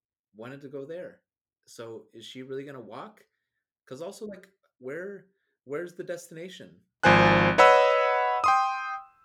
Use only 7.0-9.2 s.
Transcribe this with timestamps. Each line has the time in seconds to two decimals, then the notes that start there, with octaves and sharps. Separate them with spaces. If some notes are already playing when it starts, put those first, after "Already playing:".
7.03 G#1 F3 C5 G#5 F#6
7.58 B4 C#5 D#5 F#5 B5 E6
8.44 G5 C6 D#6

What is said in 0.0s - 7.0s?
wanted to go there. So is she really gonna walk? Because also like where where's the destination,